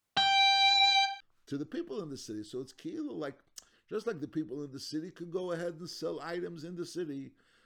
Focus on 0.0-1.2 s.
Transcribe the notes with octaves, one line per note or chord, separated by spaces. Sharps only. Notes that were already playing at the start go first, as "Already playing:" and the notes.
G5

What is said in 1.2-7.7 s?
to the people in the city. So it's kilo like just like the people in the city could go ahead and sell items in the city